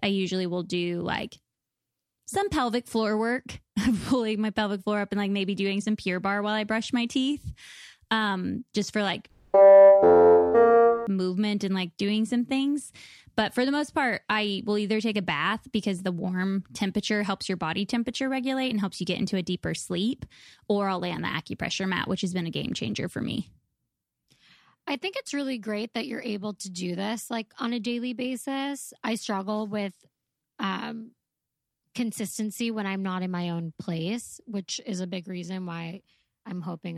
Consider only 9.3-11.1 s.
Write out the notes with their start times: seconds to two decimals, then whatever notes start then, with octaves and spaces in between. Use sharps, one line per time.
9.54 G3
10.03 F2
10.54 A#3